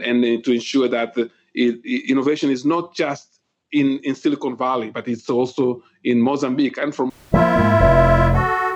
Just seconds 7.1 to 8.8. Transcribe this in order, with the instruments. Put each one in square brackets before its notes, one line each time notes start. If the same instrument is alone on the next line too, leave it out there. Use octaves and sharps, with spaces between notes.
[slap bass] F3 A#3 [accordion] E4 F4 E5
[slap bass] G#2 A#3
F1
[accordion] F#4 A4